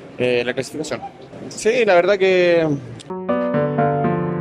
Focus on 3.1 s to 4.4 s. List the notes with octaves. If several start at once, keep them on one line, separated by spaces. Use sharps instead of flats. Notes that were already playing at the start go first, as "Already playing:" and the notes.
Already playing: F#3
B3 D5
D3
D3 F5
F3